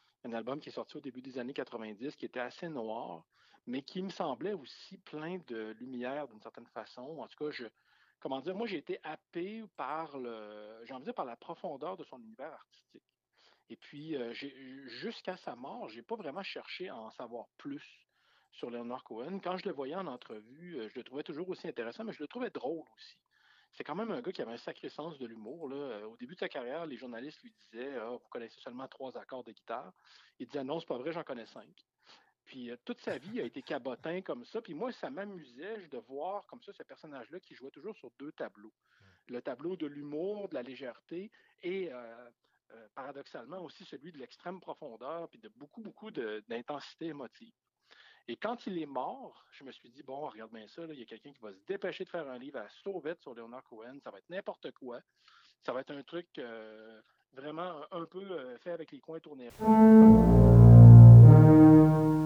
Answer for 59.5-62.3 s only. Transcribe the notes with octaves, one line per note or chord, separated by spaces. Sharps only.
A3
A#1
D#3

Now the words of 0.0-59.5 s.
un album qui est sorti au début des années 90, qui était assez noir, mais qui me semblait aussi plein de lumière d'une certaine façon. En tout cas, je, comment dire, moi j'ai été happé par le, j'ai envie par la profondeur de son univers artistique. Et puis, euh, jusqu'à sa mort, j'ai pas vraiment cherché à en savoir plus sur Leonard Cohen. Quand je le voyais en entrevue, euh, je le trouvais toujours aussi intéressant, mais je le trouvais drôle aussi c'est quand même un gars qui avait un sacré sens de l'humour. Euh, au début de sa carrière, les journalistes lui disaient ah, Vous connaissez seulement trois accords de guitare. Il disait Non, c'est pas vrai, j'en connais cinq. Puis euh, toute sa vie a été cabotin comme ça. Puis moi, ça m'amusait de voir comme ça ce personnage-là qui jouait toujours sur deux tableaux. Le tableau de l'humour, de la légèreté et euh, paradoxalement aussi celui de l'extrême profondeur puis de beaucoup, beaucoup d'intensité émotive. Et quand il est mort, je me suis dit, bon, regarde bien ça, il y a quelqu'un qui va se dépêcher de faire un livre à sauvette sur Leonard Cohen, ça va être n'importe quoi. Ça va être un truc euh, vraiment un peu euh, fait avec les coins tournés